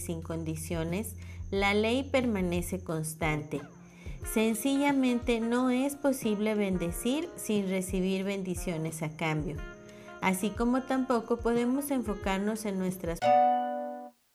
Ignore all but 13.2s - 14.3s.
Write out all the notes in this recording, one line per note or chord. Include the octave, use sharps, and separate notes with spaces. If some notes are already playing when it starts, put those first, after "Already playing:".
B3 D4 F#5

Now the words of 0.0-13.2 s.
sin condiciones, la ley permanece constante. Sencillamente no es posible bendecir sin recibir bendiciones a cambio. Así como tampoco podemos enfocarnos en nuestras